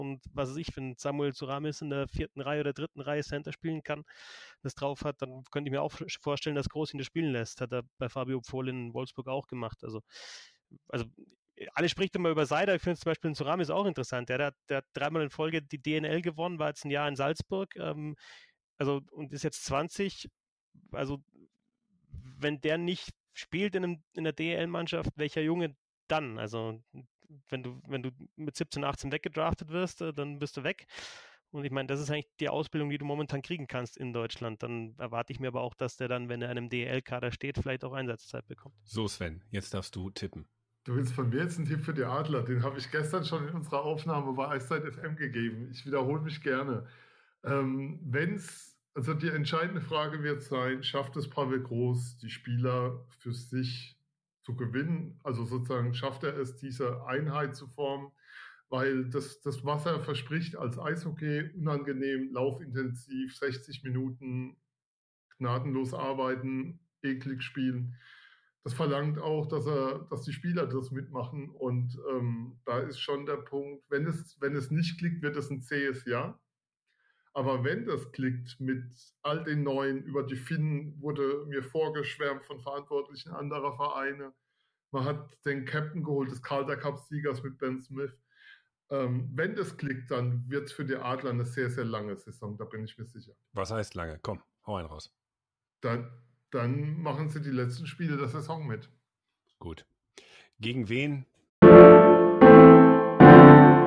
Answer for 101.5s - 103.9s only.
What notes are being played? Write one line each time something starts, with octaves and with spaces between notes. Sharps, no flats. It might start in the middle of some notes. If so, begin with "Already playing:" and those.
F3 A3 D4
E3 A3 C4
D3 F3 A3 C4